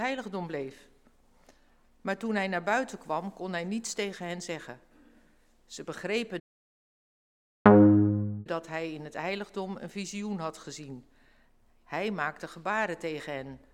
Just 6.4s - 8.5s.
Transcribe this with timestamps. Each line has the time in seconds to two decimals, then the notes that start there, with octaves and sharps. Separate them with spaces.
7.66 G#2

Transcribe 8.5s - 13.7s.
dat hij in het heiligdom een visioen had gezien. Hij maakte gebaren tegen hen,